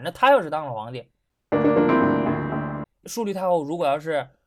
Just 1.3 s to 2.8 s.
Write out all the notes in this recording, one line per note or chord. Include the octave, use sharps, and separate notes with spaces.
D2 A#3 D4
A#3 D4
F3 A#3 D4
C4 E4
D2
D2
D2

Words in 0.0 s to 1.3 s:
那他要是当了皇帝，